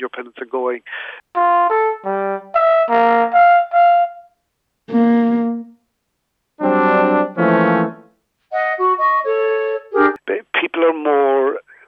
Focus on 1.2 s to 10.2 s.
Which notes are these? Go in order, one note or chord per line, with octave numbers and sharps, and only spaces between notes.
F4
A4
G3
E5
A#3
F5
F5
A#3
F#3 G3 C4 D4
E3 F3 A3 A#3 C4 C#4
D#5 F#5
F#4
D#5 C#6
A4 C#5
D4 G4 G#4 A#4